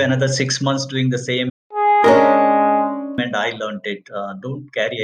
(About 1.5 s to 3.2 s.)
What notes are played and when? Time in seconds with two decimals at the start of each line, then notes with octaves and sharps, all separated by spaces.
1.73 G#4
2.04 G#3 C#4 D4 A#4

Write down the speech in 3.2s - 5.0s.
and i learned it. Uh, don't carry